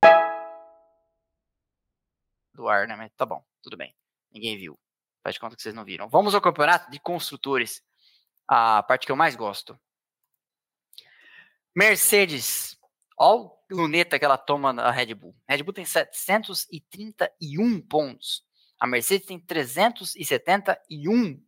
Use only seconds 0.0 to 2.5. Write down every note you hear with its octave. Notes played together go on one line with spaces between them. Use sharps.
E5 G#5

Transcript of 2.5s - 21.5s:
do ar, né? Mas tá bom, tudo bem. Ninguém viu. Faz de conta que vocês não viram. Vamos ao campeonato de construtores a parte que eu mais gosto. Mercedes. Olha o luneta que ela toma na Red Bull. A Red Bull tem 731 pontos. A Mercedes tem 371.